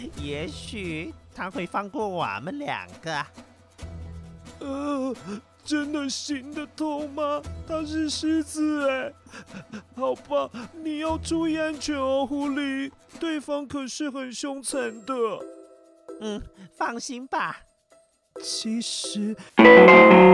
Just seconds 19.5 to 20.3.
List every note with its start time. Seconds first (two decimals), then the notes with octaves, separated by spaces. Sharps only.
19.59 A2
19.65 B4
19.77 F#3
19.88 C5
19.93 A2
20.10 F#3